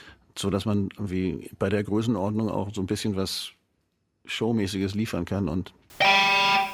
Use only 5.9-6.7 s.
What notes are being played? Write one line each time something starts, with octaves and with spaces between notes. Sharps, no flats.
G5 B5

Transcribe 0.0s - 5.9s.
So dass man irgendwie bei der Größenordnung auch so ein bisschen was Showmäßiges liefern kann und